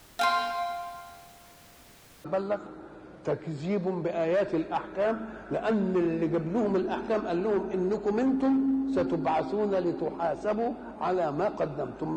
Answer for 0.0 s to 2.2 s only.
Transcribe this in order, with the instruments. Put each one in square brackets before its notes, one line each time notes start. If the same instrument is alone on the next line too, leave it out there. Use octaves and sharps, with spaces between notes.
[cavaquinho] F5 G5 C6